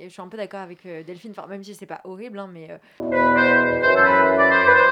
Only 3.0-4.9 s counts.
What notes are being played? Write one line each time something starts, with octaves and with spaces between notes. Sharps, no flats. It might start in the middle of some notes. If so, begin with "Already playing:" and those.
Already playing: E2 B2
C5
B4
D5
C5
F#2 E3 C5
A4
B4
D5
C5
B4
C5